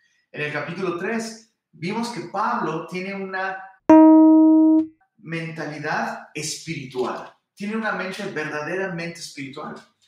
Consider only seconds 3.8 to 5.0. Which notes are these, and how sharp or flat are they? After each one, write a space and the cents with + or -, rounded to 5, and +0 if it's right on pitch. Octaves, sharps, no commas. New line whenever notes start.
D#4 +25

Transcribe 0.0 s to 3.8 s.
En el capítulo 3 vimos que Pablo tiene una